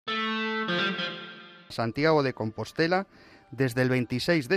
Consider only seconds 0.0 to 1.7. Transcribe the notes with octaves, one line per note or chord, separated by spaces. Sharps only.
A3
F3
G3
F3